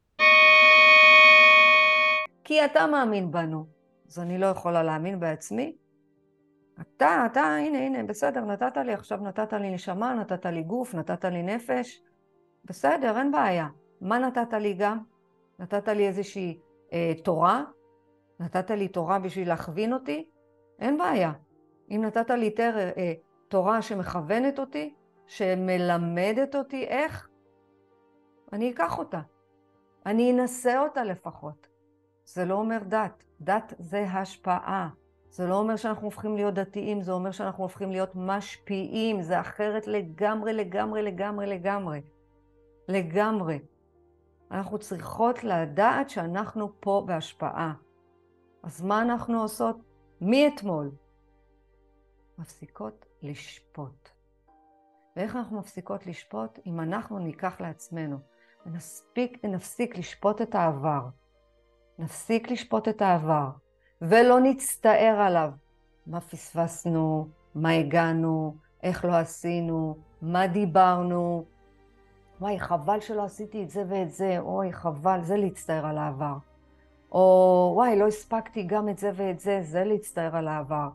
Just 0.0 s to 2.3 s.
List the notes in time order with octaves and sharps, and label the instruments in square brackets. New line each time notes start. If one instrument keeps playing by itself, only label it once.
[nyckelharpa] D#5 C#6